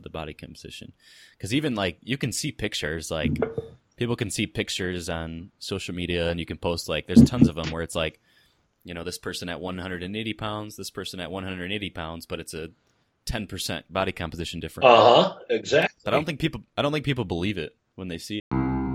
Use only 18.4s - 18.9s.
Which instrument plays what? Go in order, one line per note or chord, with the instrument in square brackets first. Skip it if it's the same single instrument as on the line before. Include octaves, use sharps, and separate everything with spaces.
[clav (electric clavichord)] C2